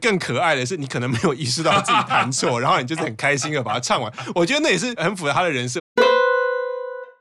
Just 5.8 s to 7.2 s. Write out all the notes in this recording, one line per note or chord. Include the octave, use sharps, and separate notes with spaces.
B4 C5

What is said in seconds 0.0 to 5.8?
更可爱的是，你可能没有意识到自己弹错， 然后你就是很开心的把它唱完。我觉得那也是很符合他的人设。